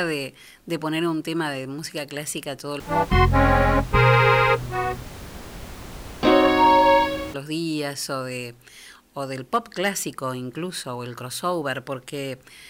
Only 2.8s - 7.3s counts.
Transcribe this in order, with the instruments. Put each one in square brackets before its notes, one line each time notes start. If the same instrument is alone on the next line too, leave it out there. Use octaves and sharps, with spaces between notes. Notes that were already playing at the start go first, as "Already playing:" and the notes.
[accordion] G2 E3 D4
[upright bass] F1 [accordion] F#4 C6
[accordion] G#3 C4 C#4
[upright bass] B2 [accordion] G#4 A#4 C5
[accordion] B3 F#4
[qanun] C4 D#4 F#4 [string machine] C#5
[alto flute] A#5